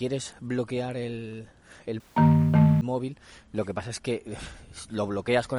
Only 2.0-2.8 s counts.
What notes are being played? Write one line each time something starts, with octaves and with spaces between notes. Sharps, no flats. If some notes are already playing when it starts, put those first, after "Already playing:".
G2 D#3 A#3 A#5
G2 D#3 A3